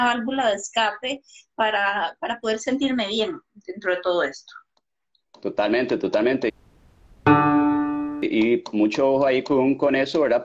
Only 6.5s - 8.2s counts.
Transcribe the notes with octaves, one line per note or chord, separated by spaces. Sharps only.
D3